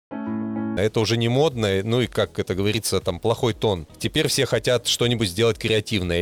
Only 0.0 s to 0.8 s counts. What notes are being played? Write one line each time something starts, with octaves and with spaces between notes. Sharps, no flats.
A3 C#4
A2
A3
A2 C#4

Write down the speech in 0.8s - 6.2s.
это уже не модно, ну и, как это говорится, там плохой тон. Теперь все хотят что-нибудь сделать креативное,